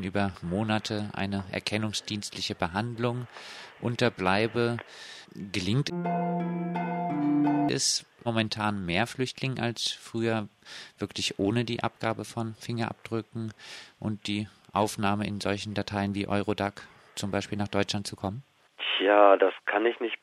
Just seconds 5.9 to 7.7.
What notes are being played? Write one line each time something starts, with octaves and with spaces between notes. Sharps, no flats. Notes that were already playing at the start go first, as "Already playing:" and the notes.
Already playing: F3
B4 F5 A5
E4
B4 F5 A5
D3 E4
B4 F5 A5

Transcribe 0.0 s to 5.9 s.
über Monate eine erkennungsdienstliche Behandlung unterbleibe. Gelingt